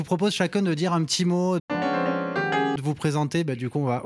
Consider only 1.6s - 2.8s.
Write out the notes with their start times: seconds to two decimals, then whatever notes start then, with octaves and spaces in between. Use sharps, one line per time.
1.70 F3 G#3 B3 D4
1.82 C#4
1.93 C4
2.06 C#4
2.35 D#3 G#3 C#4 F#4 G4
2.52 G#4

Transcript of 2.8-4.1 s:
de vous présenter. Bah, du coup, on va